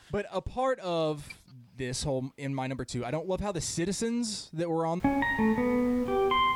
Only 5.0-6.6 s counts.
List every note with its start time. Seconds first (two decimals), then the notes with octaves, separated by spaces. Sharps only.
5.04 C#4
5.22 A#5
5.39 A3
5.58 B3
6.08 G4
6.31 C6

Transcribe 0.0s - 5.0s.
But a part of this whole in my number two, I don't love how the citizens that were on